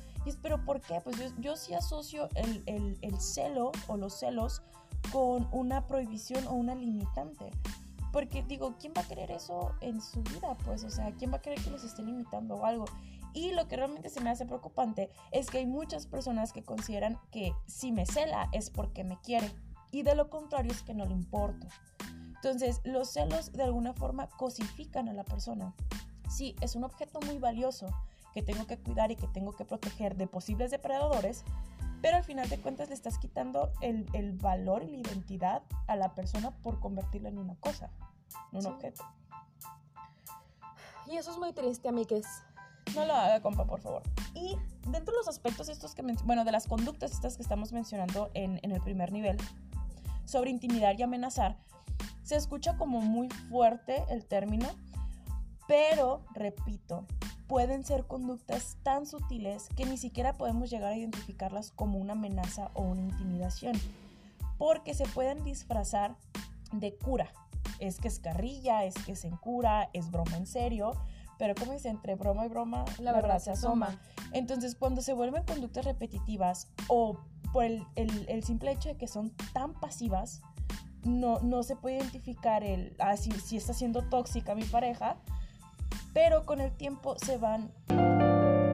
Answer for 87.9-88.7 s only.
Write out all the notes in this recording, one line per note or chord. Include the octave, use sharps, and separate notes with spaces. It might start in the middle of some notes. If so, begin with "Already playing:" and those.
Already playing: G#2 F3 B3 D4 F#5
F5
D5
C#5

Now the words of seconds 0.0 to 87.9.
Y es, pero ¿por qué? Pues yo, sí asocio el, el, celo o los celos con una prohibición o una limitante. Porque digo, ¿quién va a querer eso en su vida? Pues, o sea, ¿quién va a querer que los estén limitando o algo? Y lo que realmente se me hace preocupante es que hay muchas personas que consideran que si me cela es porque me quiere. Y de lo contrario es que no le importo. Entonces, los celos de alguna forma cosifican a la persona. Sí, es un objeto muy valioso que tengo que cuidar y que tengo que proteger de posibles depredadores, pero al final de cuentas le estás quitando el, el valor y la identidad a la persona por convertirla en una cosa, en un objeto. Y eso es muy triste, amigues. No lo haga, compa, por favor. Y dentro de los aspectos estos que, bueno, de las conductas estas que estamos mencionando en, en el primer nivel, sobre intimidar y amenazar, se escucha como muy fuerte el término, pero, repito, pueden ser conductas tan sutiles que ni siquiera podemos llegar a identificarlas como una amenaza o una intimidación, porque se pueden disfrazar de cura. Es que es carrilla, es que es en cura, es broma en serio, pero como dice, entre broma y broma, la, verdad, se asoma. Entonces, cuando se vuelven conductas repetitivas o por el, el, simple hecho de que son tan pasivas, no, no se puede identificar el, ah, si, si, está siendo tóxica mi pareja, pero con el tiempo se van